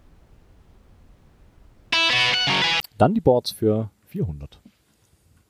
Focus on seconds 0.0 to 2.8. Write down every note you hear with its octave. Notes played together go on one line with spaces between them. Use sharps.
E4
B3 F#4
F#5
C#3 F#3
B4 G#5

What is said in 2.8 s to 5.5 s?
Dann die Boards für 400.